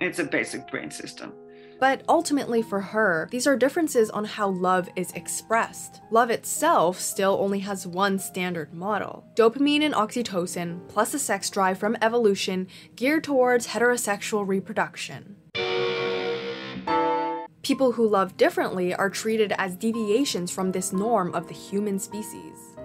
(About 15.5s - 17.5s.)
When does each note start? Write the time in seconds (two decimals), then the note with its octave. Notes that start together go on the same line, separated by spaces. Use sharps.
15.55 C2 F#3 F#4 A#4 D5
16.87 E3 D4 A5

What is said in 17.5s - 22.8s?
People who love differently are treated as deviations from this norm of the human species.